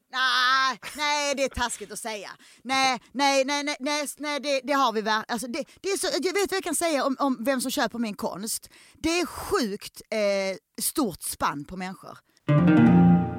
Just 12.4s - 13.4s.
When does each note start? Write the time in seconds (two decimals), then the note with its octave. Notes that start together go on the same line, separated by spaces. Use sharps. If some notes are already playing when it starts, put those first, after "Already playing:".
12.49 D3
12.58 F2
12.67 D#3
12.77 A#2
12.86 F2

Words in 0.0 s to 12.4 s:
Nej, nej, det är taskigt att säga. Nej, nej, nej, nej, nej, nej det, det har vi väl. Alltså det, det är så, jag vet vad jag kan säga om, om vem som köper min konst. Det är sjukt eh, stort spann på människor.